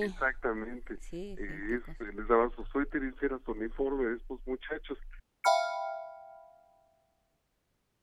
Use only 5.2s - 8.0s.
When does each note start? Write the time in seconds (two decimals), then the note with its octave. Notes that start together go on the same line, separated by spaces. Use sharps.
5.44 E5 F5 G5 B5 F6 C#7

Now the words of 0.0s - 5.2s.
Exactamente. Sí, eh, les daba sus suéteres, era su uniforme de estos muchachos.